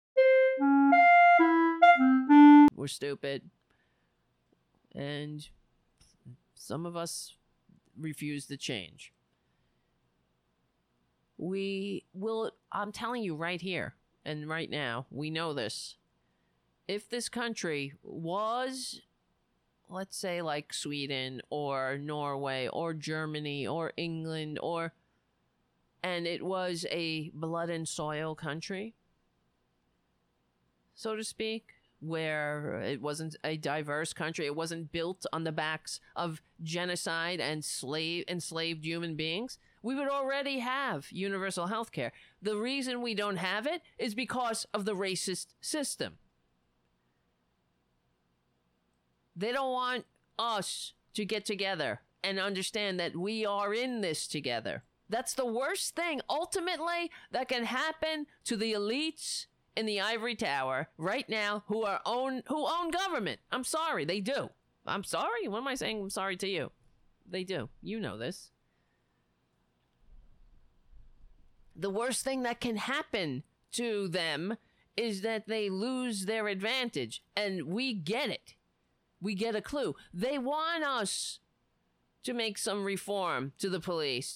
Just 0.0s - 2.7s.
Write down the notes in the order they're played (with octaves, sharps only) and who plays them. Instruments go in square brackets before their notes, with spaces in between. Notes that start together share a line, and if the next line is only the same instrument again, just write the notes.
[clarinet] C5
C#4
F5
E4
F5
C4
D4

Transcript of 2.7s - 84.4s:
We're stupid. And some of us refuse to change we will i'm telling you right here and right now we know this if this country was let's say like sweden or norway or germany or england or and it was a blood and soil country so to speak where it wasn't a diverse country it wasn't built on the backs of genocide and slave enslaved human beings we would already have universal health care. The reason we don't have it is because of the racist system. They don't want us to get together and understand that we are in this together. That's the worst thing ultimately that can happen to the elites in the ivory tower right now who are own who own government. I'm sorry, they do. I'm sorry. What am I saying? I'm sorry to you. They do. You know this. the worst thing that can happen to them is that they lose their advantage. And we get it. We get a clue. They want us to make some reform to the police.